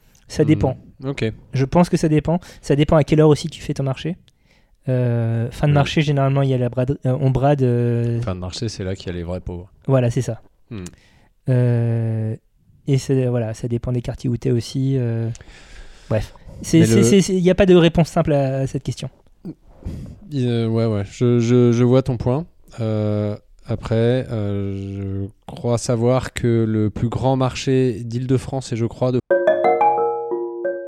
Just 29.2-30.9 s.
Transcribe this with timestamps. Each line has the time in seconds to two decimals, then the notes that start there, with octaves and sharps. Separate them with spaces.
29.30 F4 C#5
29.47 D#5
29.64 A#4 F#5
29.81 G#5
29.98 A#4
30.31 F4
30.65 C#5